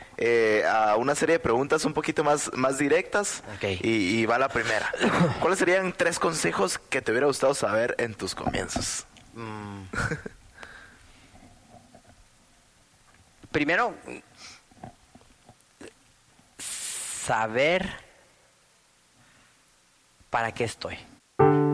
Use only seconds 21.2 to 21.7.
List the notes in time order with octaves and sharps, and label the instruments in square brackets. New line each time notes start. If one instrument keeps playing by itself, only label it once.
[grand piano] D3 [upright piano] G4 A4